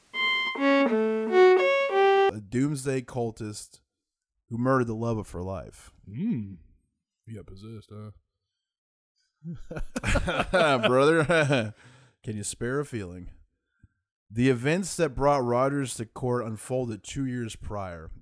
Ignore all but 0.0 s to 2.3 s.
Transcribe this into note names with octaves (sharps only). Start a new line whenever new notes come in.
C6
C#4
A3
F#4
C#5
G4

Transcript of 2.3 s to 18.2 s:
a doomsday cultist who murdered the love of her life. Hmm. You got possessed, huh? Brother, can you spare a feeling? The events that brought Rogers to court unfolded two years prior.